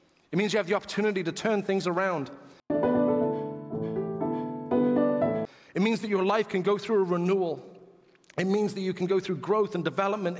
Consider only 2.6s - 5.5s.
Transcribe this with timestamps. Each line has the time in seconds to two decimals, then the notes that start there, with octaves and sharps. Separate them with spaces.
2.70 E3 A3 D4 E4 D5
2.83 B3 B4
2.95 D4 D5
3.08 A4
3.21 D3 A3 E4
3.70 A2 E3 A3 E4
3.96 G4
4.21 D3 B3 E4 A4
4.71 D3 G3 B3 E4 B4
4.96 D4 D5
5.21 A2 E3 A3 E4 E5